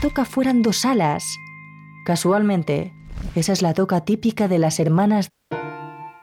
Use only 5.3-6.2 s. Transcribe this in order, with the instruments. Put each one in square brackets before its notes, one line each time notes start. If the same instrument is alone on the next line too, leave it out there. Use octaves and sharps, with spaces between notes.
[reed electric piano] D3 E4 [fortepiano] F4 A#4 F#6 [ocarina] A5
[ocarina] A5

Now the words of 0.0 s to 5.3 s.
toca fueran dos alas. Casualmente, esa es la toca típica de las Hermanas